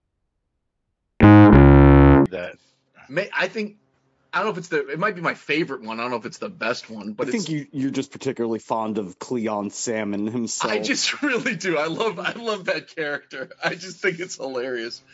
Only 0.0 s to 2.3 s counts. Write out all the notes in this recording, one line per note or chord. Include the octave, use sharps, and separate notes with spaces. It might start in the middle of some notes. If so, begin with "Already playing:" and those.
G#2
C#2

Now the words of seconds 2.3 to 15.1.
it, that. may, I think I don't know if it's the. It might be my favorite one. I don't know if it's the best one, but I it's, think you, you're just particularly fond of Cleon Salmon himself. I just really do. I love I love that character. I just think it's hilarious.